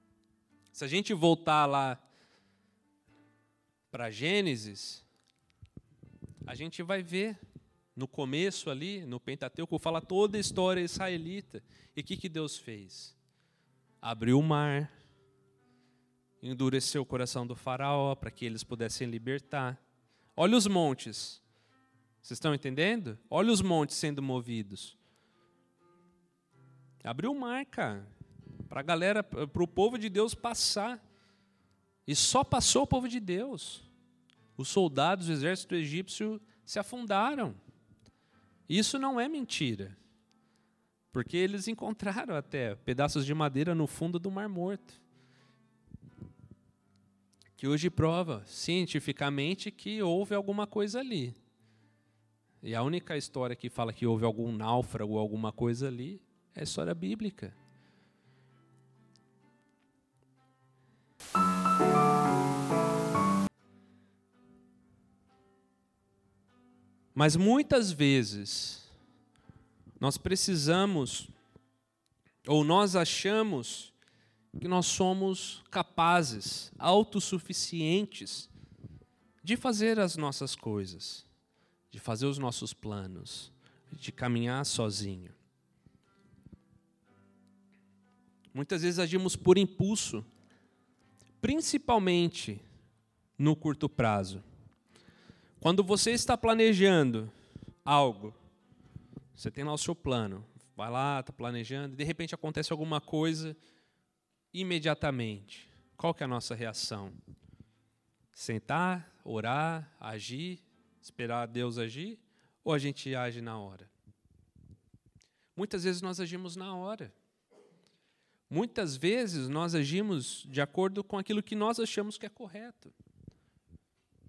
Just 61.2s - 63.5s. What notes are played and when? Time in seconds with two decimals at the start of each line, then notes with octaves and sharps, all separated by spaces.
61.35 F#2 E6
61.65 E6
61.80 D3 F#3 A3
61.94 D6
62.25 C#3
62.70 E3 A3 E4
63.14 G2 C#6